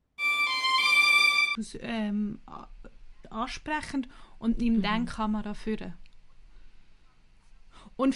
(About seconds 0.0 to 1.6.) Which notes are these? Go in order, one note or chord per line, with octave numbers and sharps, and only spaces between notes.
D6
C6
D6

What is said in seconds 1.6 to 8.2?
du ähm, ansprechend und nimm mhm. dann Kamera führen. Und